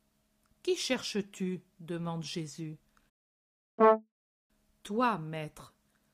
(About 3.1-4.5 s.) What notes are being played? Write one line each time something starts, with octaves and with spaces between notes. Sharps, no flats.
A3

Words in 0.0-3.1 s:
Qui cherches-tu? demande Jésus.